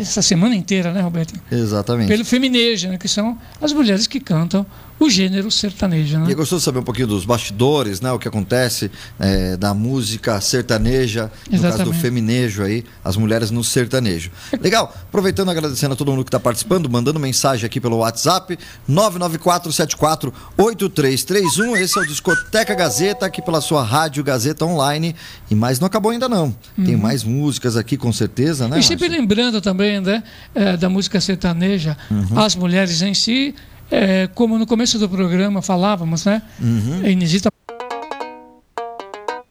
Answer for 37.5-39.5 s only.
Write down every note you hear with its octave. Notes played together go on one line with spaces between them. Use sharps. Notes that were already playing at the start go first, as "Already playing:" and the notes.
A#3
B3
A#3 C#4
D#4
C#4
B3 D#4
A#3
G3
G#3
B3 D#4